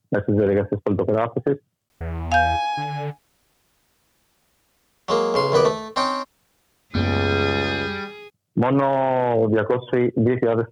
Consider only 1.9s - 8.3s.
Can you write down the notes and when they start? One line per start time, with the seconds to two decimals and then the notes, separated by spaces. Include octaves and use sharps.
2.01 E2
2.32 F5 G#5 G6
2.77 D3
5.08 F#3 G#3 A#3
5.34 B1 C#3 C6
5.52 A#1 D#2 B3 B4 D6
5.65 A3
5.96 C4 C#4 D#4 G5
6.95 C#2 F#2 G3 A#3 B3 G#4